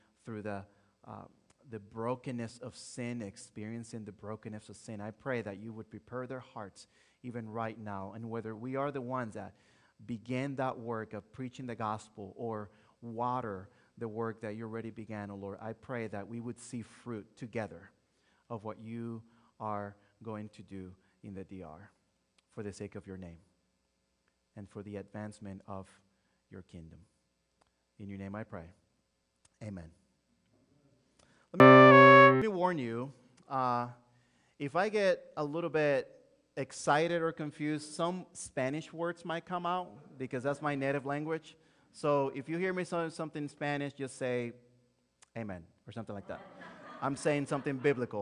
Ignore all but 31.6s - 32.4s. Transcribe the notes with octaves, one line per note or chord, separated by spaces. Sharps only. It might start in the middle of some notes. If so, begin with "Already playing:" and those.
Already playing: C3 D5
C#5